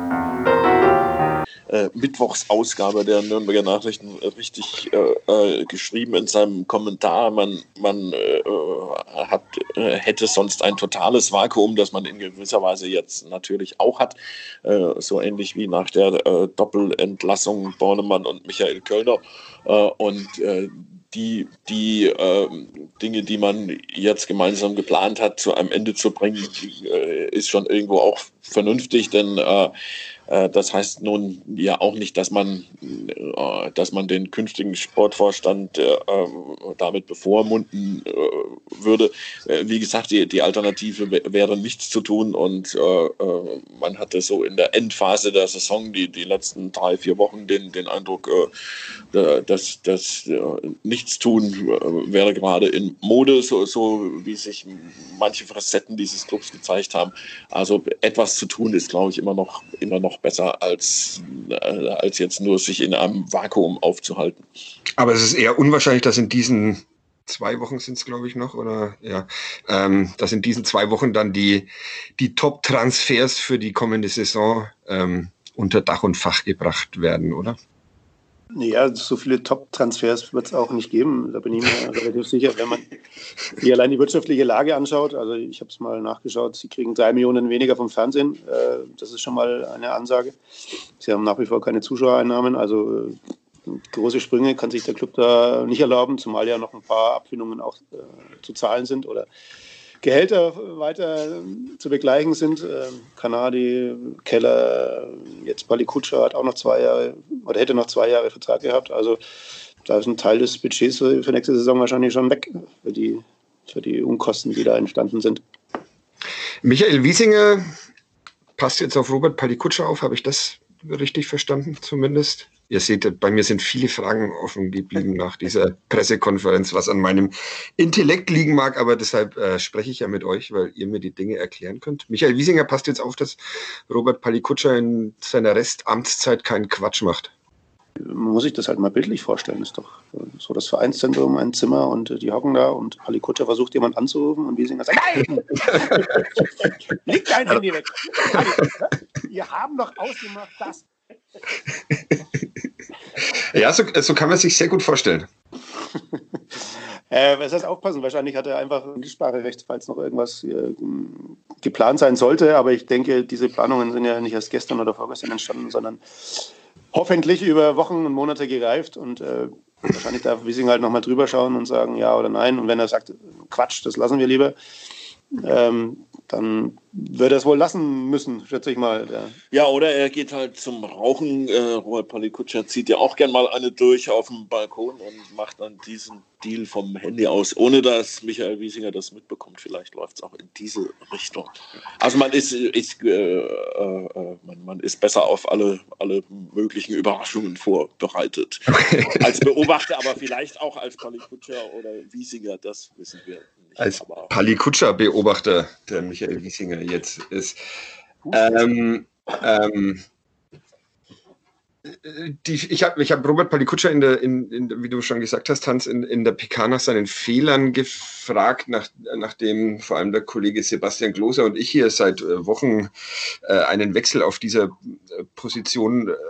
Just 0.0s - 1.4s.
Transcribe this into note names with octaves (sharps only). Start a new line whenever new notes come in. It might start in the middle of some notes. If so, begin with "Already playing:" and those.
Already playing: F2
E2
B2
E2 A#4 C5
E2 E4 F#4
D#2 F4 G4
D#2
D#3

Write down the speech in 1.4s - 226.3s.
äh, Mittwochsausgabe der Nürnberger Nachrichten richtig äh, äh, geschrieben in seinem Kommentar. Man, man äh, hat, äh, hätte sonst ein totales Vakuum, das man in gewisser Weise jetzt natürlich auch hat. so ähnlich wie nach der Doppelentlassung Bornemann und Michael Kölner. und die, die äh, Dinge, die man jetzt gemeinsam geplant hat, zu einem Ende zu bringen, äh, ist schon irgendwo auch vernünftig, denn äh, das heißt nun ja auch nicht, dass man, äh, dass man den künftigen Sportvorstand äh, damit bevormunden würde. Wie gesagt, die, die Alternative wäre nichts zu tun und man hatte so in der Endphase der Saison, die, die letzten drei, vier Wochen, den, den Eindruck, dass das Nichtstun wäre gerade in Mode, so, so wie sich manche Facetten dieses Clubs gezeigt haben. Also etwas zu tun ist, glaube ich, immer noch, immer noch besser, als, äh, als jetzt nur sich in einem Vakuum aufzuhalten. Aber es ist eher unwahrscheinlich, dass in diesen zwei Wochen sind es, glaube ich, noch, oder ja, ähm, dass in diesen zwei Wochen dann die, die Top-Transfers für die kommende Saison ähm, unter Dach und Fach gebracht werden, oder? Ja, so viele Top-Transfers wird es auch nicht geben. Da bin ich mir relativ sicher, wenn man sich allein die wirtschaftliche Lage anschaut. Also ich habe es mal nachgeschaut, sie kriegen drei Millionen weniger vom Fernsehen. Äh, das ist schon mal eine Ansage. Sie haben nach wie vor keine Zuschauereinnahmen. Also äh, große Sprünge kann sich der Club da nicht erlauben, zumal ja noch ein paar Abfindungen auch äh, zu zahlen sind oder Gehälter weiter zu begleichen sind. Ähm, Kanadi, Keller, jetzt Balikutscha hat auch noch zwei Jahre oder hätte noch zwei Jahre Vertrag gehabt. Also da ist ein Teil des Budgets für nächste Saison wahrscheinlich schon weg für die, für die Unkosten, die da entstanden sind. Michael Wiesinger passt jetzt auf Robert Palikutscher auf, habe ich das richtig verstanden zumindest? Ihr seht, bei mir sind viele Fragen offen geblieben nach dieser Pressekonferenz, was an meinem Intellekt liegen mag, aber deshalb äh, spreche ich ja mit euch, weil ihr mir die Dinge erklären könnt. Michael Wiesinger passt jetzt auf, dass Robert Palikutscher in seiner Restamtszeit keinen Quatsch macht. Man muss sich das halt mal bildlich vorstellen. Ist doch so das Vereinszentrum, ein Zimmer und äh, die hocken da und Palikutscher versucht jemand anzurufen und Wiesinger sagt, nein! Leg dein Handy weg! Wir haben doch ausgemacht, dass ja, so, so kann man sich sehr gut vorstellen. Äh, was heißt aufpassen? Wahrscheinlich hat er einfach ein Mitspracherecht, falls noch irgendwas äh, geplant sein sollte. Aber ich denke, diese Planungen sind ja nicht erst gestern oder vorgestern entstanden, sondern hoffentlich über Wochen und Monate gereift. Und äh, wahrscheinlich darf Wissing halt nochmal drüber schauen und sagen ja oder nein. Und wenn er sagt, Quatsch, das lassen wir lieber, ähm, dann wird er es wohl lassen müssen, schätze ich mal. Ja. ja, oder er geht halt zum Rauchen. Äh, Robert Palikutscher zieht ja auch gern mal eine durch auf dem Balkon und macht dann diesen Deal vom Handy aus, ohne dass Michael Wiesinger das mitbekommt. Vielleicht läuft es auch in diese Richtung. Also man ist, ist äh, äh, man, man, ist besser auf alle, alle möglichen Überraschungen vorbereitet. als Beobachter, aber vielleicht auch als Palikutscher oder Wiesinger, das wissen wir Als Palikutscher-Beobachter, der Michael Wiesinger jetzt ist. Ähm, ähm, die, ich habe ich hab Robert Palikutscher, in der, in, in, wie du schon gesagt hast, Hans, in, in der PK nach seinen Fehlern gefragt, nach, nachdem vor allem der Kollege Sebastian Gloser und ich hier seit äh, Wochen äh, einen Wechsel auf dieser äh, Position äh,